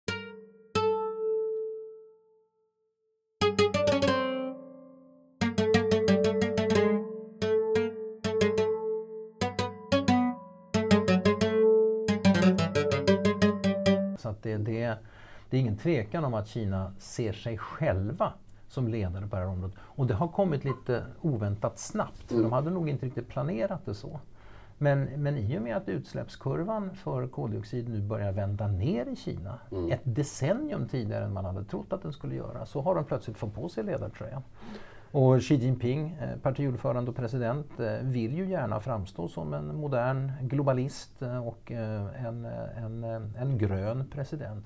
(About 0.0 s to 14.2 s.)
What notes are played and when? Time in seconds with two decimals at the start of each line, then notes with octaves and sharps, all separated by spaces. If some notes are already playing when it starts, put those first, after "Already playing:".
0.08 A#4
0.75 A4
3.41 G#4
3.59 G#4
3.74 D4
3.87 D4
3.92 C#4
4.02 C#4
4.08 C4
5.41 A#3
5.58 A3
5.74 A#3
5.91 A3
6.08 G3
6.24 A3
6.42 A#3
6.58 A3
6.70 A3
6.75 G#3
7.42 A3
7.75 A#3
8.24 A3
8.41 G#3
8.58 A3
9.41 B3
9.59 B3
9.92 C#4
10.08 B3
10.74 A3
10.91 G#3
11.08 F#3
11.25 G#3
11.41 A3
12.08 G#3
12.25 G3
12.34 F3
12.42 F#3
12.58 E3
12.75 D3
12.92 C#3
13.08 G3
13.25 G#3
13.42 G#3
13.64 G3
13.86 G3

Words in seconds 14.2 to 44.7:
Så att det, det, det är ingen tvekan om att Kina ser sig själva som ledare på det här området. Och det har kommit lite oväntat snabbt. Mm. För de hade nog inte riktigt planerat det så. Men, men i och med att utsläppskurvan för koldioxid nu börjar vända ner i Kina mm. ett decennium tidigare än man hade trott att den skulle göra så har de plötsligt fått på sig ledartröjan. Och Xi Jinping, eh, partiordförande och president, eh, vill ju gärna framstå som en modern globalist eh, och en, en, en grön president.